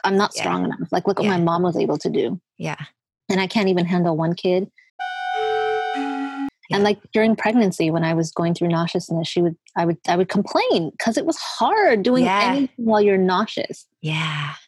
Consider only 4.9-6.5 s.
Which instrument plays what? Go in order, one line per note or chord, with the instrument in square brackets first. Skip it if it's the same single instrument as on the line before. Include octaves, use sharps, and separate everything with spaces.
[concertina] F#5 G5
[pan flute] A4
C#4